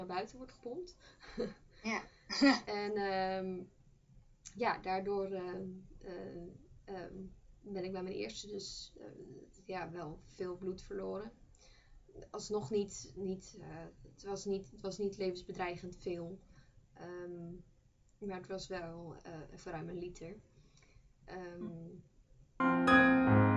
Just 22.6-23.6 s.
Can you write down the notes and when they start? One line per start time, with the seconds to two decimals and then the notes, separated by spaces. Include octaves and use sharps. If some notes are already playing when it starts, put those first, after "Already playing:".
Already playing: F3 C4 C6 F6
22.87 C4 D#6 G#6
23.27 G#2